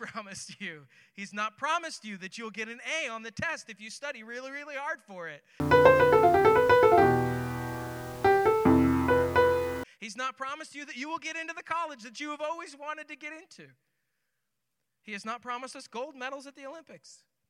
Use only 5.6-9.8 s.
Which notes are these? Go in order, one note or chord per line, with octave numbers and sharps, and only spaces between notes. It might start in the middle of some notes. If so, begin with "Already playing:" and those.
Already playing: F2 D3
B4
C5
B4
A4
F4
G4
A4
B4
B4
A4
F4
E2 B2 G4
G4
A4
F2 C3 E3
B4
B4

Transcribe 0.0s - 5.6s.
promised you. He's not promised you that you'll get an A on the test if you study really, really hard for it.